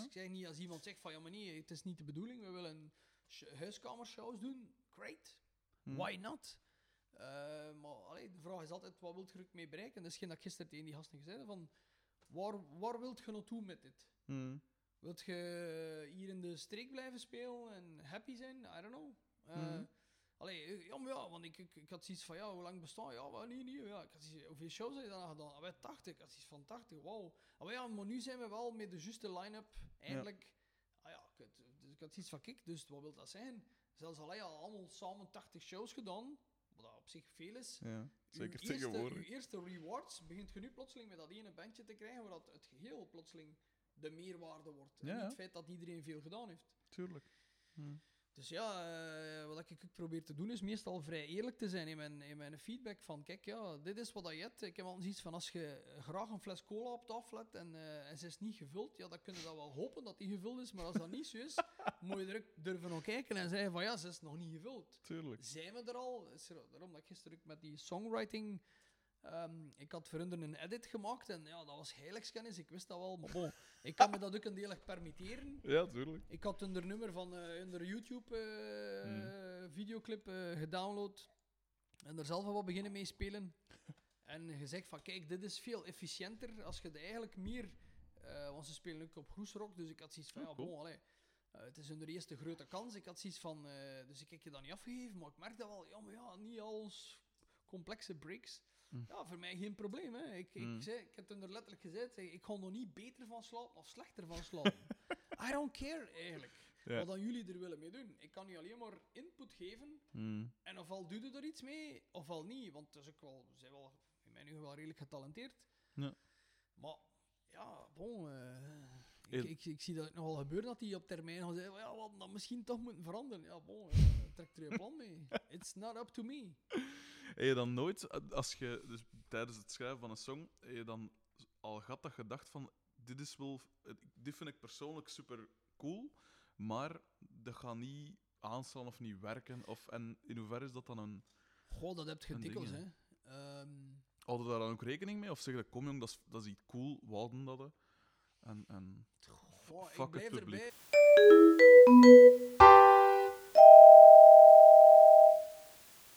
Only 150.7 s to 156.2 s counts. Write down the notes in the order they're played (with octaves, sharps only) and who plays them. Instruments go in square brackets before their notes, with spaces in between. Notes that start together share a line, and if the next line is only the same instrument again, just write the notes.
[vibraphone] D5
G#4
E4
B4
B3
B4
[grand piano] G4 B4 G5 A5 C6 D6
[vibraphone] D#5 E5 G5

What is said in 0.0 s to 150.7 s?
ik zeg niet als iemand zegt van ja, maar nee, het is niet de bedoeling, we willen sh- huiskamershows doen. Great. Hm. Why not? Eh, maar allee, de vraag is altijd, wat wilt je er mee bereiken? Dat is geen dat ik gisteren tegen die gasten gezegd heb, van waar, waar wilt je naartoe met dit? Hm. Wilt je hier in de streek blijven spelen en happy zijn? I don't know. Mhm. Allee, eh, ja, ja, want ik, ik, ik had zoiets van, ja, hoe lang bestaan? Ja, maar nee, nee, ja. Ik had zoiets, hoeveel shows heb je dan gedaan? Ah, wij 80. Ik had zoiets van 80, wauw. Ah, maar ja, maar nu zijn we wel met de juiste line-up eigenlijk... Ah ja, ik, had- dus ik had zoiets van, kijk, dus wat wil dat zijn? Zelfs al heb je al allemaal samen 80 shows gedaan, wat op zich veel is. Ja, zeker uw eerste, tegenwoordig. uw eerste rewards begint je nu plotseling met dat ene bandje te krijgen, waar dat het geheel plotseling de meerwaarde wordt. En Ja, niet ja. het feit dat iedereen veel gedaan heeft. Tuurlijk. Dus ja, eh, wat ik ook probeer te doen is meestal vrij eerlijk te zijn in mijn, in mijn feedback. Van kijk, ja, dit is wat dat je hebt. Ik heb altijd iets van als je graag een fles cola op tafel hebt en, eh, en ze is niet gevuld, ja, dan kun je dat wel hopen dat die gevuld is. Maar als dat niet zo is, moet je er ook durven naar kijken en zeggen van ja, ze is nog niet gevuld. Tuurlijk. Zijn we er al? Daarom dat ik gisteren ook met die songwriting. Ehm, ik had voor hun een edit gemaakt en ja, dat was heiligschennis, ik wist dat wel. Maar bon, ik kan me dat ook een deel permitteren. Ja, tuurlijk. Ik had hun er nummer van eh hun YouTube eh, videoclip eh, gedownload en er zelf wel wat beginnen mee spelen. en gezegd van kijk, dit is veel efficiënter als je het eigenlijk meer. eh, want ze spelen ook op Groesrock, dus ik had zoiets van Oh, ja, cool. bon, allee, het is hun eerste grote kans. Ik had zoiets van, dus ik heb je dat niet afgegeven, maar ik merk dat wel, ja, maar ja, niet al ons complexe breaks. Ja, voor mij geen probleem. Hè. Ik, ik, zei, ik heb toen er letterlijk gezegd, zeg, ik ga nog niet beter van slapen of slechter van slapen. I don't care eigenlijk. Wat dan jullie er willen mee doen. Ik kan nu alleen maar input geven. Hm. En ofwel doe je er iets mee, ofwel niet. Want is ook wel, zijn wel, in mijn ogen wel redelijk getalenteerd. Ja. Maar ja, bon. eh, ik, ik, ik zie dat nogal gebeuren dat die op termijn gaan zeggen: ja, wat dan misschien toch moeten veranderen. Ja, bon, ja, trek er je plan mee. It's not up to me. Heb je dan nooit, als je dus tijdens het schrijven van een song, heb je dan al gehad dat je dacht van, dit is wel, dit vind ik persoonlijk super cool, maar dat gaat niet aanslaan of niet werken? Of, en in hoeverre is dat dan een... Goh, dat heb je dikwijls, hè. hè. Ehm, je daar dan ook rekening mee? Of zeg je, kom jong, dat is, dat is iets cool, we houden dat. hè. En, en, Goh, ik Fuck het blijf publiek, erbij.